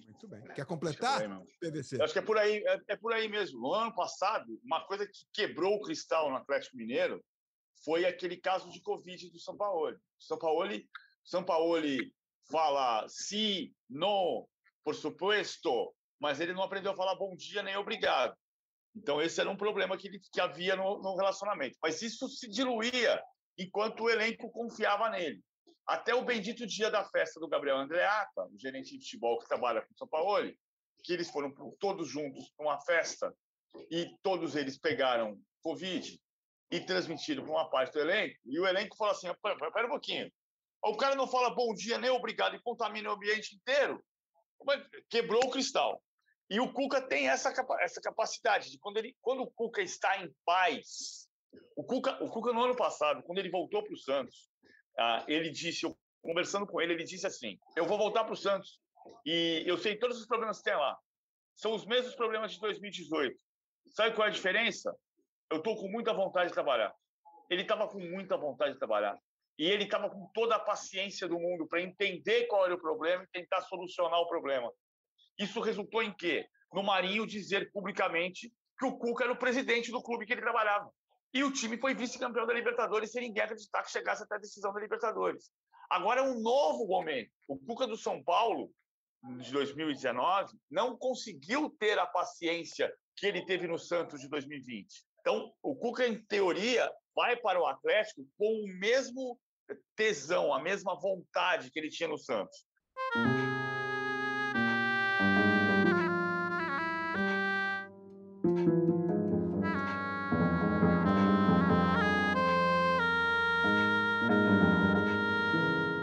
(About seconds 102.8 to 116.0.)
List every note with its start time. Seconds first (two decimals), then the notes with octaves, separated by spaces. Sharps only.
102.98 C5
103.11 A#2 A#4
103.25 C3 G#4
104.54 A#2 G4
105.20 G2
105.36 G#2
105.69 G3
105.84 F3 G4
105.92 F4
106.00 E4
106.08 F4
106.49 F4
106.59 E4
106.68 C#4
106.78 E4
107.14 G3 G4
108.44 F3
108.66 E3
108.88 F3
109.09 G#2
109.31 F2
109.53 G2
109.63 E4
109.74 C#4
110.32 E2
110.40 F2
110.61 G#2
110.82 F2
111.04 G2 C4
111.16 G2
111.26 G#2
111.48 F2
111.61 C#4
111.70 F2 C4
111.95 A#4
112.02 G#4
112.34 C5
112.99 A#4
113.64 G#2
114.21 A#2
114.29 G#2 A#4
114.46 G2
114.61 F2
114.78 G2
114.94 G#2 A#4
115.53 E3
115.60 C#3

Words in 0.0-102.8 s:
Muito bem. Quer completar, aí, PVC? acho que é por aí, é, é por aí mesmo. No ano passado, uma coisa que quebrou o cristal no Atlético Mineiro foi aquele caso de Covid do São Paulo. São Paulo, São Paulo fala sim, no, por supuesto, mas ele não aprendeu a falar bom dia nem obrigado. Então, esse era um problema que, que havia no, no relacionamento. Mas isso se diluía enquanto o elenco confiava nele. Até o bendito dia da festa do Gabriel Andreata, o gerente de futebol que trabalha com o São Paulo, que eles foram todos juntos para uma festa e todos eles pegaram Covid e transmitiram para uma parte do elenco, e o elenco falou assim: pera um pouquinho, o cara não fala bom dia nem obrigado e contamina o ambiente inteiro. Quebrou o cristal. E o Cuca tem essa, essa capacidade de quando ele quando o Cuca está em paz. O Cuca, o Cuca no ano passado, quando ele voltou para o Santos, ah, ele disse, eu, conversando com ele, ele disse assim: "Eu vou voltar para o Santos e eu sei todos os problemas que tem lá. São os mesmos problemas de 2018. Sabe qual é a diferença? Eu estou com muita vontade de trabalhar. Ele estava com muita vontade de trabalhar. E ele estava com toda a paciência do mundo para entender qual era o problema e tentar solucionar o problema. Isso resultou em quê? No Marinho dizer publicamente que o Cuca era o presidente do clube que ele trabalhava. E o time foi vice-campeão da Libertadores sem ninguém acreditar que chegasse até a decisão da Libertadores. Agora é um novo momento. O Cuca do São Paulo, de 2019, não conseguiu ter a paciência que ele teve no Santos de 2020. Então, o Cuca, em teoria, vai para o Atlético com o mesmo tesão, a mesma vontade que ele tinha no Santos.